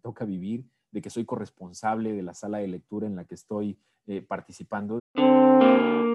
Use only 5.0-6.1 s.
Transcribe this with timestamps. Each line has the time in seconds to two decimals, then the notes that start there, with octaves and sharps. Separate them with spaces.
5.18 D3 C4
5.61 A#3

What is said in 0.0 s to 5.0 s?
toca vivir, de que soy corresponsable de la sala de lectura en la que estoy eh, participando,